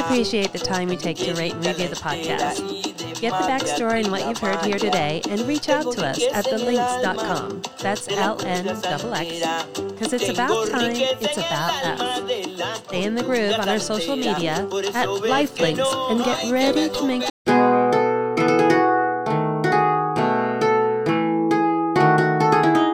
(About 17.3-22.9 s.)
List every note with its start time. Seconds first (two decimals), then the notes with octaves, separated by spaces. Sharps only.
17.46 B2 G#3 B3 G#4
17.93 A4
18.37 E3 B3 A4
18.48 A4
18.59 G#4
18.70 F#4
19.26 D#3 A3
19.64 F#4
19.72 G#4
20.16 B2 A3
20.61 A4
21.06 E3 A3
21.51 G#4
21.96 D#3 A3 F#4
22.18 F#4
22.40 A4
22.52 G#4
22.63 E4
22.75 D#4